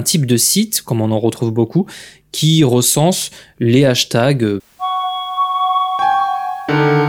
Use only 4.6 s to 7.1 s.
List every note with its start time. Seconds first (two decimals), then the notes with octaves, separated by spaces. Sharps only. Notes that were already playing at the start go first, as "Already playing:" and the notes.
4.80 F#5 C#6
5.13 F#5
5.99 G5 G#5
6.68 D3 D#3 A4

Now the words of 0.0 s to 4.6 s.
type de site, comme on en retrouve beaucoup, qui recense les hashtags